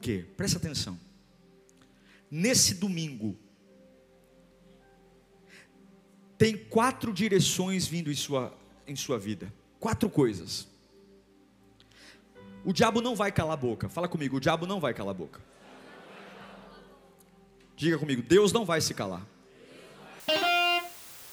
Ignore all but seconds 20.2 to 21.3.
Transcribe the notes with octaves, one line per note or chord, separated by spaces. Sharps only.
D#4
G4
F4